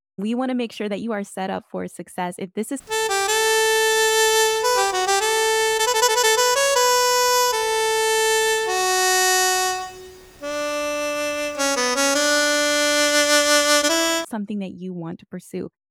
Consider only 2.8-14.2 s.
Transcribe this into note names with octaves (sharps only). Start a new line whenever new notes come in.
A4
G4
A4
B4
G4
F#4
G4
A4
A4
B4
A4
B4
A4
B4
A4
B4
C#5
B4
A4
F#4
D4
C#4
B3
C#4
D4
D4
E4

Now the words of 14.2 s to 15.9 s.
something that you want to pursue.